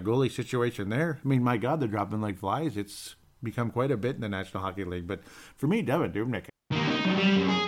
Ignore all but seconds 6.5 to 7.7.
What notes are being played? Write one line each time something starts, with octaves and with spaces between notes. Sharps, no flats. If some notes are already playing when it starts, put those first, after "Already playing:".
D#3 A#3
D4 D#4
F#2 D4
G3
F#2
G#4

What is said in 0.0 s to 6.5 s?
a goalie situation there. I mean, my God, they're dropping like flies. It's become quite a bit in the National Hockey League. But for me, Devan Dubnyk,